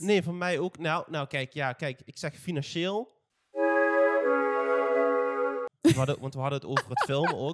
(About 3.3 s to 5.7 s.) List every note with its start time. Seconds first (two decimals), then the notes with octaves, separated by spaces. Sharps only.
3.52 E4 G#4 C#5 G#5
4.20 C#4 G#4 B4
4.54 E5
4.87 C#4 G#4 B4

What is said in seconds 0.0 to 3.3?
Nee, voor mij ook. Nou, nou kijk, ja, kijk, ik zeg financieel.